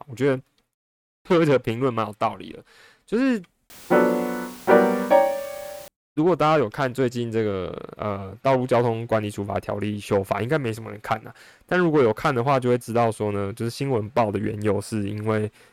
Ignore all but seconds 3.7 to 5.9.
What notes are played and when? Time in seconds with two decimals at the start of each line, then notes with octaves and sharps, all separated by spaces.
3.90 F3 F#3 B3 D4 A4
4.67 F#3 G3 B3 A#4 D5
5.10 C#5 D5 G5 A#5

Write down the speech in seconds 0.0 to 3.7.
我觉得推特评论蛮有道理的，就是。